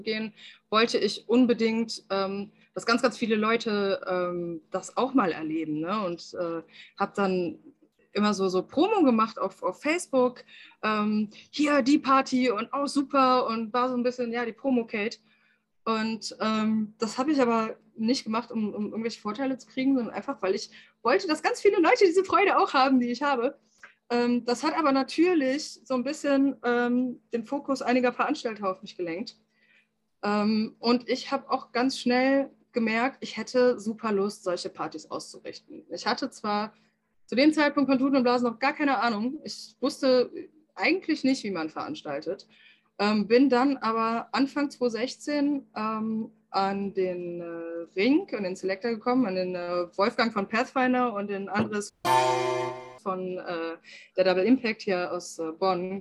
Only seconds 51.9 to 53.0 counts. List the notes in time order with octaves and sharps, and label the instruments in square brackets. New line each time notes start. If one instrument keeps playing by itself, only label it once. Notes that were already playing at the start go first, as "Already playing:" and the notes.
[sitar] B2 F4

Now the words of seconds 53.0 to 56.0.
von äh, der Double Impact hier aus äh, Bonn.